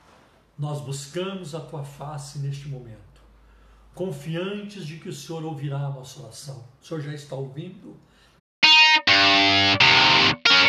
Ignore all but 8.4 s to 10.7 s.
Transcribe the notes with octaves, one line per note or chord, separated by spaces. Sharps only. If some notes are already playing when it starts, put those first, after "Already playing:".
D#4
G2
D#2 C3
C#4 A#4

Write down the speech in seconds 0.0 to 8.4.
nós buscamos a tua face neste momento, confiantes de que o Senhor ouvirá a nossa oração. O Senhor já está ouvindo